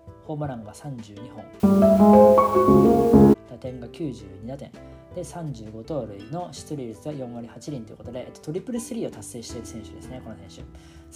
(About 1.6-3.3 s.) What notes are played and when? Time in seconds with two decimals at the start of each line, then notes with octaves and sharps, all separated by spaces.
1.63 G3
1.82 E5
1.99 G#3
2.13 C5
2.38 C#6
2.55 F#4
2.68 C#2
2.85 A#3
3.13 C#2